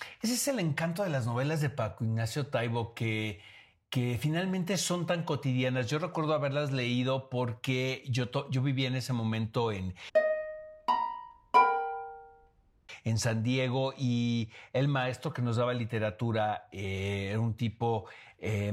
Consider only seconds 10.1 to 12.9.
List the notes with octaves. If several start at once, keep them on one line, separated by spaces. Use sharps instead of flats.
D#5
A#5 B5
A#4 G5 B5